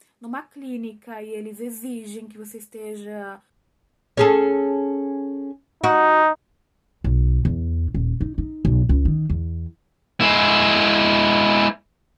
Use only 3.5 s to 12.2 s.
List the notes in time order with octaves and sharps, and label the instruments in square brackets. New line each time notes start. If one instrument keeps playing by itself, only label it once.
[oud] C#4 G#4 A4
[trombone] D#4 [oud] F#4
[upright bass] B1
E2
D#1
D#4
D#4
B1
C#2
D#3
E2
[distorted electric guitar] G#3 E4